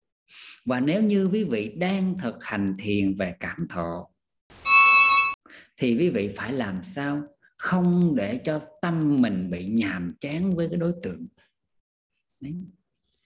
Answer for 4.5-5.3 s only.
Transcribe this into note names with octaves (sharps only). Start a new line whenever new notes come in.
C#6 E6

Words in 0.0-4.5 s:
Và nếu như quý vị đang thực hành thiền về cảm thọ